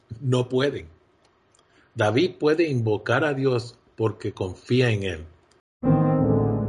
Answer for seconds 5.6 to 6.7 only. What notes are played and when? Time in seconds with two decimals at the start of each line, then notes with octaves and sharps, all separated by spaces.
5.84 A1 D#3 B3 C4
6.17 A1 D2 D3 G#3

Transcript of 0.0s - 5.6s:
no pueden. David puede invocar a Dios porque confía en Él.